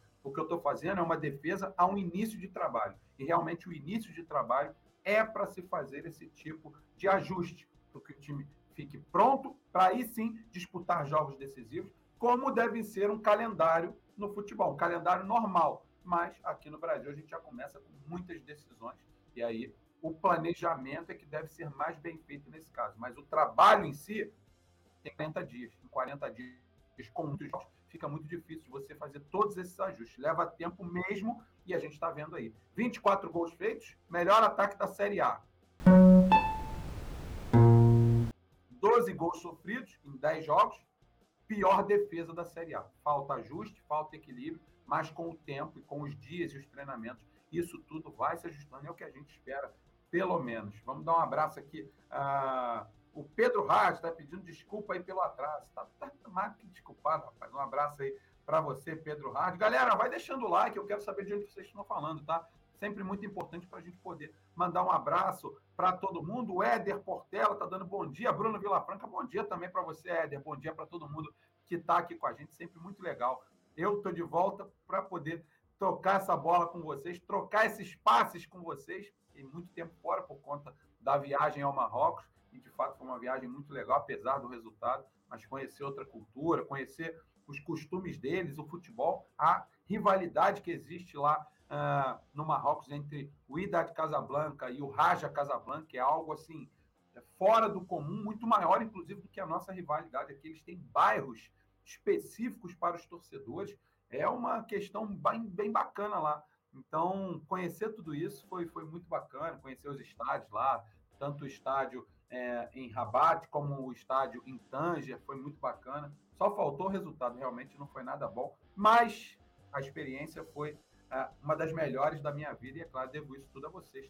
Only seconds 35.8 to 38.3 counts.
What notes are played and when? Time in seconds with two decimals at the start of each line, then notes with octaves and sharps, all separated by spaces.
35.86 F#3
36.32 A5
37.53 A#2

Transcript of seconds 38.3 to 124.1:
12 gols sofridos em 10 jogos, pior defesa da Série A. Falta ajuste, falta equilíbrio, mas com o tempo e com os dias e os treinamentos, isso tudo vai se ajustando. É o que a gente espera pelo menos. Vamos dar um abraço aqui. Ah, o Pedro Raj está pedindo desculpa aí pelo atraso. Está tá mais que desculpado, rapaz. Um abraço aí para você, Pedro Raj. Galera, vai deixando o like, eu quero saber de onde vocês estão falando, tá? Sempre muito importante para a gente poder mandar um abraço para todo mundo. O Éder Portela está dando bom dia. Bruno Vilafranca, bom dia também para você, Éder. Bom dia para todo mundo que está aqui com a gente. Sempre muito legal. Eu estou de volta para poder trocar essa bola com vocês, trocar esses passes com vocês, fiquei muito tempo fora por conta da viagem ao Marrocos, e de fato foi uma viagem muito legal, apesar do resultado, mas conhecer outra cultura, conhecer os costumes deles, o futebol, a rivalidade que existe lá uh, no Marrocos entre o Idad Casablanca e o Raja Casablanca, é algo assim é fora do comum, muito maior, inclusive, do que a nossa rivalidade aqui. Eles têm bairros específicos para os torcedores. É uma questão bem, bem bacana lá. Então, conhecer tudo isso foi, foi muito bacana, conhecer os estádios lá, tanto o estádio é, em Rabat como o estádio em Tanger, foi muito bacana. Só faltou o resultado, realmente não foi nada bom, mas a experiência foi é, uma das melhores da minha vida e, é claro, devo isso tudo a vocês